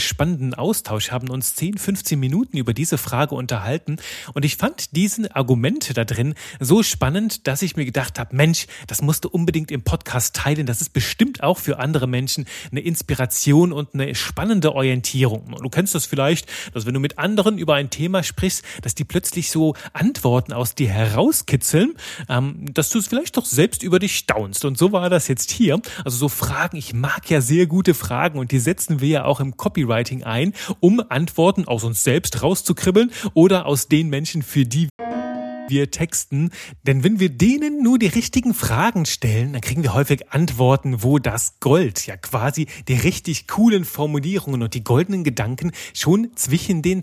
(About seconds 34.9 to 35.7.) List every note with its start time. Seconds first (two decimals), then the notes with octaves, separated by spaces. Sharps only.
34.99 A#3
35.11 B3 D#4
35.35 D#4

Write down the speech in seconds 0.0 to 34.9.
spannenden Austausch, haben uns 10, 15 Minuten über diese Frage unterhalten und ich fand diesen Argumente da drin so spannend, dass ich mir gedacht habe, Mensch, das musst du unbedingt im Podcast teilen. Das ist bestimmt auch für andere Menschen eine Inspiration und eine spannende Orientierung. Und du kennst das vielleicht, dass wenn du mit anderen über ein Thema sprichst, dass die plötzlich so Antworten aus dir herauskitzeln Rätseln, ähm, dass du es vielleicht doch selbst über dich staunst. Und so war das jetzt hier. Also so Fragen, ich mag ja sehr gute Fragen und die setzen wir ja auch im Copywriting ein, um Antworten aus uns selbst rauszukribbeln oder aus den Menschen, für die